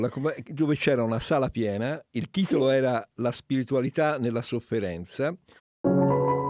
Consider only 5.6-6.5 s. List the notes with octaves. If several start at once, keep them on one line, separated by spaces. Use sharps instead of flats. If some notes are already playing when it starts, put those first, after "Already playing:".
C#3 F#3 C#4 C#5
A5
B4 B5
B5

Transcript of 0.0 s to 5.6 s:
la, dove c'era una sala piena, il titolo era La spiritualità nella sofferenza